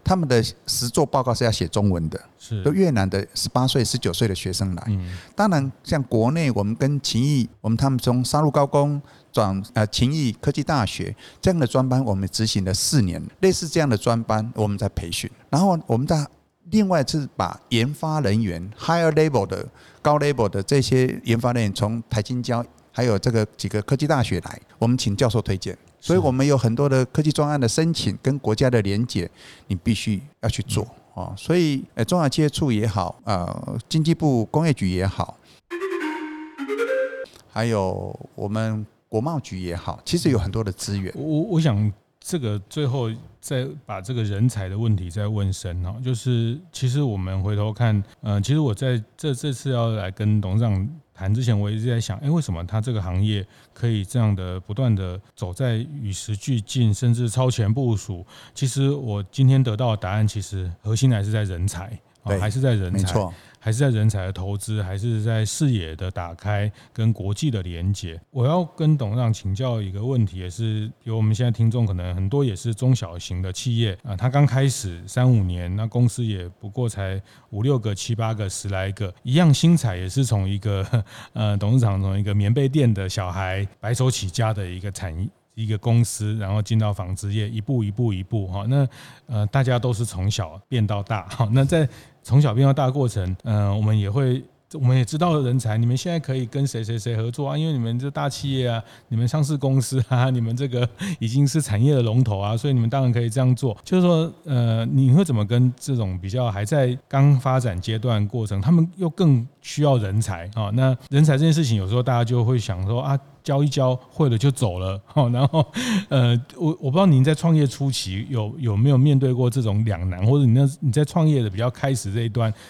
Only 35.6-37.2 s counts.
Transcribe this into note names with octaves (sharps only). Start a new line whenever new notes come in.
F4
G4
F4
D#4
C#4
G#4
A#4
C5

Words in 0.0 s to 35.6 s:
他们的实作报告是要写中文的，是都越南的十八岁、十九岁的学生来。当然，像国内我们跟勤益，我们他们从沙鹿高工转呃勤益科技大学这样的专班，我们执行了四年，类似这样的专班我们在培训。然后我们在 另外是把研发人员 higher level 的 高 level 的这些研发人员从台金交还有这个几个科技大学来，我们请教授推荐。所以我们有很多的科技专案的申请跟国家的连结，你必须要去做啊。所以呃，中小企业处也好，呃，经济部工业局也好，